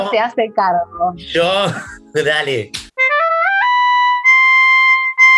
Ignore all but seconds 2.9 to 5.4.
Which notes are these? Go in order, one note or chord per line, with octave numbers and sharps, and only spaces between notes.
C5
D5
E5
E5
G5
B5
C6
C6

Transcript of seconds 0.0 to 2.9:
No se hace cargo. Yo, dale,